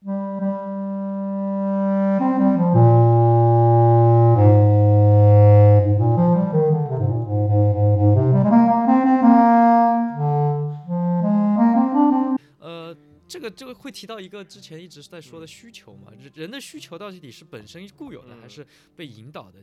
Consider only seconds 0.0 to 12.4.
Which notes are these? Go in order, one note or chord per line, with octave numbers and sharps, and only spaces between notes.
G3
G3
C4
G3
F3
A#2
G#2
G#2
A#2
F3
G3
D#3
D3
C3
G#2
A#2
G#2
G#2
G#2
G#2
C3
G3
G#3
A#3
A#3
C4
C4
A#3
D3
F3
G#3
A#3
C4
D4
C4